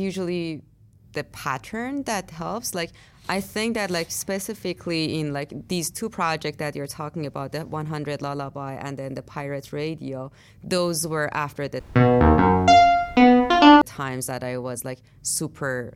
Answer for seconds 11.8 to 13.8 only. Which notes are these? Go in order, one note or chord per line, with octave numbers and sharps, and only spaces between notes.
B2
D#2
F#2
F5
B3
F4
D4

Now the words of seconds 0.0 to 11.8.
usually the pattern that helps. Like I think that like specifically in like these two projects that you're talking about, the 100 Lullaby and then the Pirate Radio, those were after the